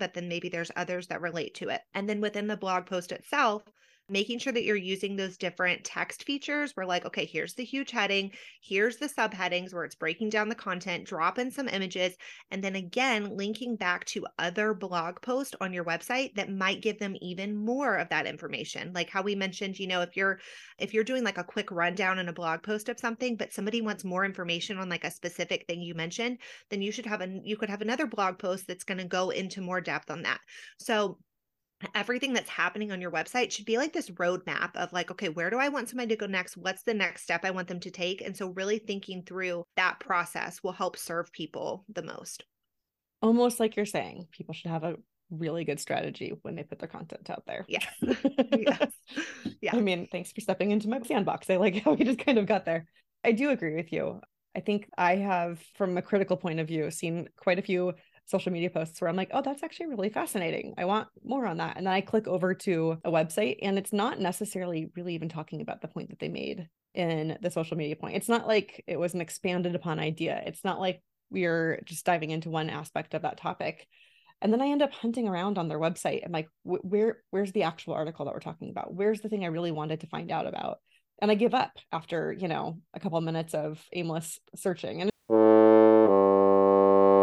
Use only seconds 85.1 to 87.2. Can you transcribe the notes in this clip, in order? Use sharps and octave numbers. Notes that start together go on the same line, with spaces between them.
A2
G2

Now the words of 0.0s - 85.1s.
but then maybe there's others that relate to it. And then within the blog post itself, making sure that you're using those different text features where like okay here's the huge heading here's the subheadings where it's breaking down the content drop in some images and then again linking back to other blog posts on your website that might give them even more of that information. Like how we mentioned you know if you're if you're doing like a quick rundown in a blog post of something but somebody wants more information on like a specific thing you mentioned then you should have a you could have another blog post that's going to go into more depth on that. So everything that's happening on your website should be like this roadmap of like, okay, where do I want somebody to go next? What's the next step I want them to take? And so, really thinking through that process will help serve people the most. Almost like you're saying, people should have a really good strategy when they put their content out there. Yes. yes. Yeah. I mean, thanks for stepping into my sandbox. I like how we just kind of got there. I do agree with you. I think I have, from a critical point of view, seen quite a few social media posts where I'm like, oh, that's actually really fascinating. I want more on that. And then I click over to a website and it's not necessarily really even talking about the point that they made in the social media point. It's not like it was an expanded upon idea. It's not like we're just diving into one aspect of that topic. And then I end up hunting around on their website and like, where where's the actual article that we're talking about? Where's the thing I really wanted to find out about? And I give up after, you know, a couple of minutes of aimless searching. And